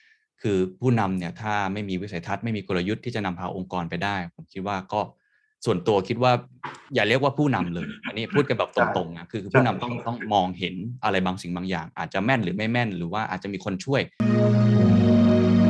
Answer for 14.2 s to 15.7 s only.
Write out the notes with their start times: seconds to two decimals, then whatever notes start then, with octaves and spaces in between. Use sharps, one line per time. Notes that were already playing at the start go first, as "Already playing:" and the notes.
Already playing: A#2 G#3 D#5
14.72 G#2 F#3 A#3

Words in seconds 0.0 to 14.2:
คือผู้นำเนี่ยถ้าไม่มีวิสัยทัศน์ไม่มีกลยุทธ์ที่จะนำพาองค์กรไปได้ ผมคิดว่าก็ส่วนตัวคิดว่าอย่าเรียกว่าผู้นำเลย อันนี้พูดกันแบบตรงๆนะคือคือผู้นำต้องต้องมองเห็นอะไรบางสิ่งบางอย่าง อาจจะแม่นหรือไม่แม่น หรือว่าอาจจะมีคนช่วย